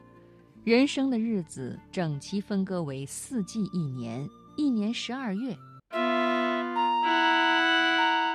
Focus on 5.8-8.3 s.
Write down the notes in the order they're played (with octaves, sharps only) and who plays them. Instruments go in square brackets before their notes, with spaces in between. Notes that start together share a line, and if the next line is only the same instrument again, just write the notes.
[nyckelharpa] B3 F4 [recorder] E5
[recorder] A#5
[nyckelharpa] E4 F#5
[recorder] A#5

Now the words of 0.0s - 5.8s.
人生的日子整齐分割为四季一年，一年十二月，